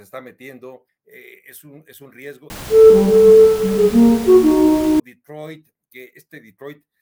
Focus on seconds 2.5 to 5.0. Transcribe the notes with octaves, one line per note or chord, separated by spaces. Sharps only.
A4
G3
A4
G3
G#4
A#3
F#4
D#4